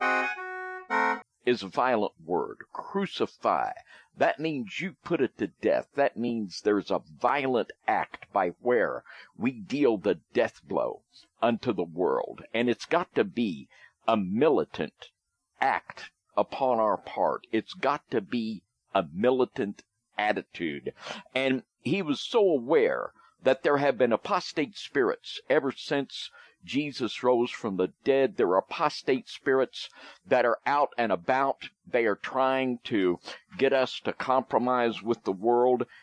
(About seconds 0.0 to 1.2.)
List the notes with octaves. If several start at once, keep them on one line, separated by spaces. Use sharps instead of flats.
C4 F#4 G#4 D#5 F#5 G5
F#5 G#5
F#4
A3 C4 A#4 F#5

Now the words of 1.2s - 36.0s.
is a violent word. Crucify. That means you put it to death. That means there's a violent act by where we deal the death blow unto the world. And it's got to be a militant act upon our part. It's got to be a militant attitude. And he was so aware that there have been apostate spirits ever since Jesus rose from the dead. There are apostate spirits that are out and about. They are trying to get us to compromise with the world.